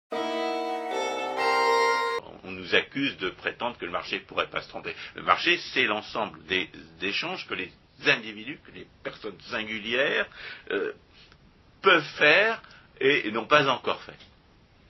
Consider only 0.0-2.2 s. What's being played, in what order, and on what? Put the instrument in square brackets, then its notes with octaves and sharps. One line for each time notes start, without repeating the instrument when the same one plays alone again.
[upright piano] A#3 D#4 D#5 [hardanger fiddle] E4 [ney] F#5
[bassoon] C2 [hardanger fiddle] A4
[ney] A#4 [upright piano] G5 A#6 E7 [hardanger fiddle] A#5 C6